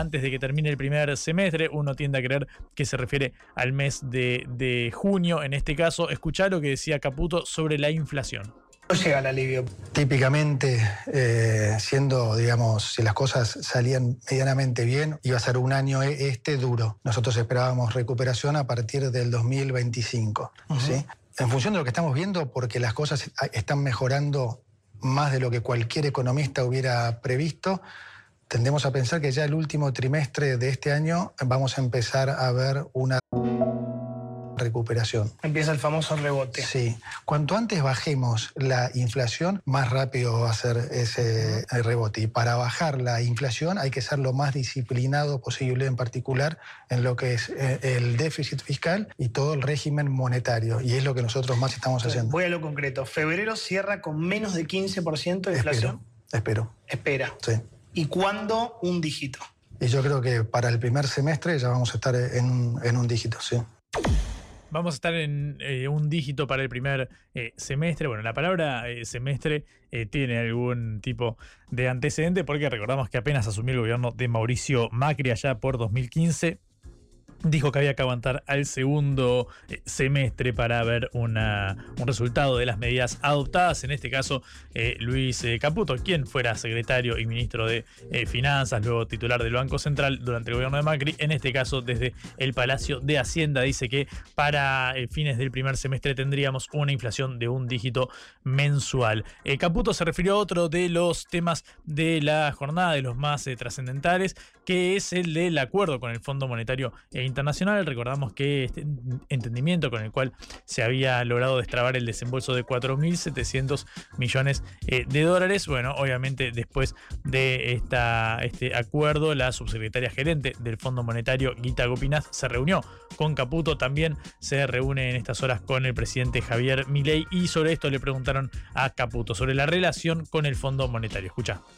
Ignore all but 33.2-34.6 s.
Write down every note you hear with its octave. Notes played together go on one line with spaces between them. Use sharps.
B2 A#3
E5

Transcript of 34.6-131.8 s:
recuperación. Empieza el famoso rebote. Sí. Cuanto antes bajemos la inflación, más rápido va a ser ese rebote. Y para bajar la inflación hay que ser lo más disciplinado posible, en particular en lo que es eh, el déficit fiscal y todo el régimen monetario. Y es lo que nosotros más estamos haciendo. Voy a lo concreto. Febrero cierra con menos de 15% de inflación. Espero. Espera. Sí. ¿Y cuándo un dígito? Y yo creo que para el primer semestre ya vamos a estar en, un dígito, sí. Vamos a estar en eh, un dígito para el primer eh, semestre. Bueno, la palabra eh, semestre tiene algún tipo de antecedente porque recordamos que apenas asumió el gobierno de Mauricio Macri allá por 2015 dijo que había que aguantar al segundo eh, semestre para ver una, un resultado de las medidas adoptadas. En este caso, eh, Luis eh, Caputo, quien fuera secretario y ministro de Finanzas, luego titular del Banco Central durante el gobierno de Macri. En este caso, desde el Palacio de Hacienda, dice que para fines del primer semestre tendríamos una inflación de un dígito mensual. Caputo se refirió a otro de los temas de la jornada, de los más trascendentales, que es el del acuerdo con el Fondo Monetario internacional. Recordamos que este entendimiento con el cual se había logrado destrabar el desembolso de 4.700 millones eh, de dólares. Bueno, obviamente después de esta, este acuerdo, la subsecretaria gerente del Fondo Monetario, Guita Gopinaz, se reunió con Caputo. También se reúne en estas horas con el presidente Javier Milei y sobre esto le preguntaron a Caputo sobre la relación con el Fondo Monetario. Escucha.